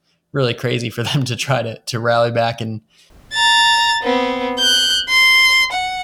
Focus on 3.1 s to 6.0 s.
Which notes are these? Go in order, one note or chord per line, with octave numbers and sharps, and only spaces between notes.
A#5 A6
B3 C4
F#6 G6
C6
F#5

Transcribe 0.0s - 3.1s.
really crazy for them to try to to rally back and